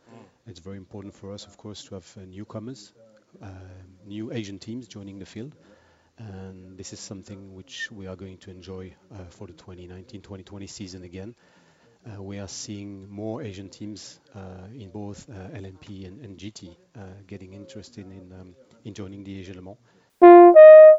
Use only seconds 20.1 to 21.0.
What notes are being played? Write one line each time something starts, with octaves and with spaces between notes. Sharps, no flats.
F4
D#5